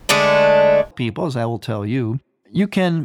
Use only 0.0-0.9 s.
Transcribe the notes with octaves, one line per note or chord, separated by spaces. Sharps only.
D3 G#3 A3 D4